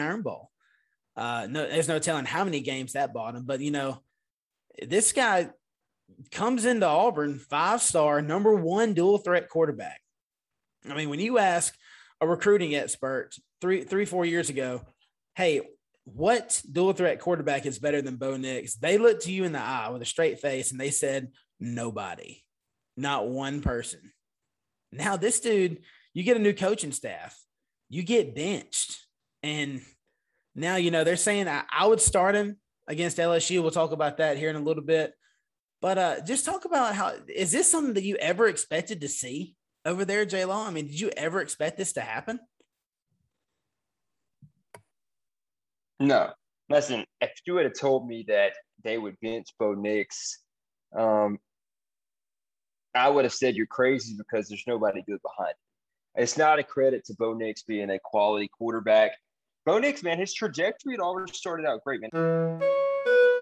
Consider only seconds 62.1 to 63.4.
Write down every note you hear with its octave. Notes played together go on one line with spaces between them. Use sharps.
E3
C#5
B4